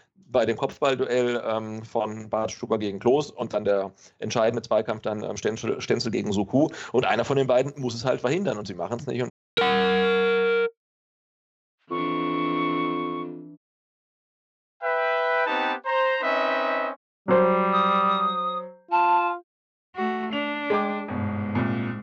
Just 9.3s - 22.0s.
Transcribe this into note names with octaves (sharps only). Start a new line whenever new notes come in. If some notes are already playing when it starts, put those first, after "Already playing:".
A#4 F#5
F2 E3 D4 C#6
B4 E5 G5
B3 C4 D#4 G4 B4 A5
C5 A#5
C4 C#4 D#4 B4 D#5 E5
F#3 G3 C5
D#6
F4 A5
A3 F#4
D4 F7
G#3 G5 D6
G1 G#2 B2
C2 A#2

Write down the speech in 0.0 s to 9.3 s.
bei dem Kopfballduell ähm, von Bartstuber gegen Klos und dann der entscheidende Zweikampf dann ähm, Stenzel, Stenzel gegen Suku. Und einer von den beiden muss es halt verhindern und sie machen es nicht und